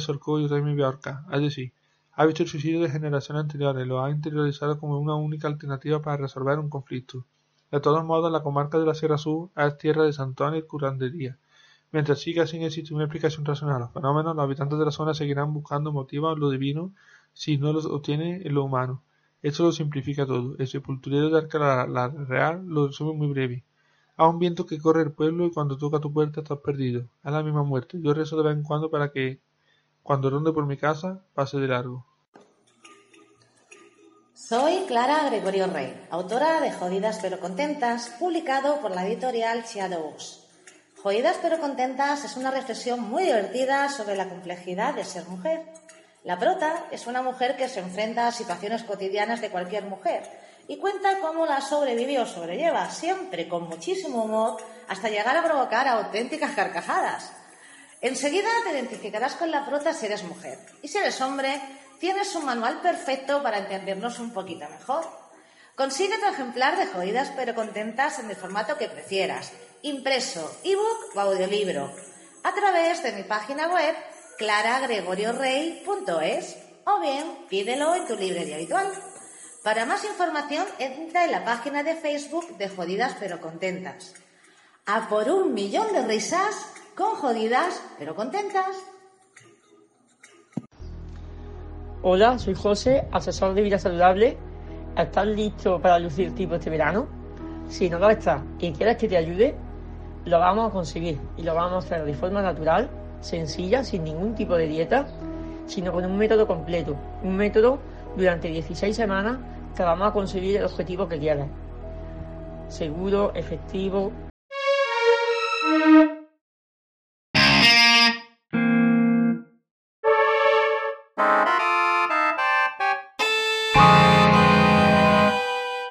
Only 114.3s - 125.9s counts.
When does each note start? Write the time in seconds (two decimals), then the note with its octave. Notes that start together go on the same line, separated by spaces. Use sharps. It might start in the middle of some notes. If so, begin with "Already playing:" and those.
114.50 C#5
114.83 A#4
115.24 E6
115.61 D#4
117.35 C#2
117.62 A#3
118.53 E3 A#3 C4
120.03 A4 C#5 D5
121.18 G#3 C4 C#4 D#4 E4 A4
121.46 F4 F#4 A#4 E5 B5 C6
121.59 F4 A4 D6 D#6 F6
122.10 D#4 E4 E5 F5 A5
122.38 C5 D5 G5 A5
122.80 G4 C#5 G5 G#5
123.19 A4
123.75 F2 D3 G#3 C4 G#5 C#6 D#6
124.32 B4 G5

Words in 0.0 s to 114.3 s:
se y yo también me voy a ahorcar. Es decir, ha visto el suicidio de generaciones anteriores, lo ha interiorizado como una única alternativa para resolver un conflicto. De todos modos, la comarca de la Sierra Sur es tierra de santones y curandería. Mientras siga sin existir una explicación racional a los fenómenos, los habitantes de la zona seguirán buscando motivos lo divino si no los obtienen en lo humano. Esto lo simplifica todo. El sepulturero de Alcalá la Real lo resume muy breve. Há un viento que corre el pueblo y cuando toca tu puerta estás perdido. Es la misma muerte. Yo rezo de vez en cuando para que, cuando ronde por mi casa, pase de largo. Soy Clara Gregorio Rey, autora de Jodidas pero contentas, publicado por la editorial Shadows. Jodidas pero contentas es una reflexión muy divertida sobre la complejidad de ser mujer. La prota es una mujer que se enfrenta a situaciones cotidianas de cualquier mujer y cuenta cómo la sobrevive o sobrelleva, siempre con muchísimo humor, hasta llegar a provocar auténticas carcajadas. Enseguida te identificarás con la prota si eres mujer. Y si eres hombre, tienes un manual perfecto para entendernos un poquito mejor. Consigue tu ejemplar de jodidas pero contentas en el formato que prefieras, impreso, ebook o audiolibro, a través de mi página web claragregoriorey.es o bien pídelo en tu librería habitual. Para más información, entra en la página de Facebook de Jodidas pero Contentas. A por un millón de risas con jodidas pero contentas. Hola, soy José, asesor de vida saludable. ¿Estás listo para lucir tipo este verano? Si no lo estás y quieres que te ayude, lo vamos a conseguir y lo vamos a hacer de forma natural, sencilla, sin ningún tipo de dieta, sino con un método completo. Un método durante 16 semanas te vamos a conseguir el objetivo que quieras. Seguro, efectivo